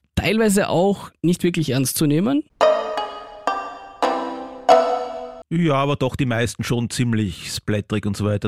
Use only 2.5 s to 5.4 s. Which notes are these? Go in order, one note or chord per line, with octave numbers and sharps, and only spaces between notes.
A3 D5 D#5
G#4
G4
E3 G3 C4
B3 E5 F#5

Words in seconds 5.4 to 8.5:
Ja, aber doch die meisten schon ziemlich splatterig und so weiter.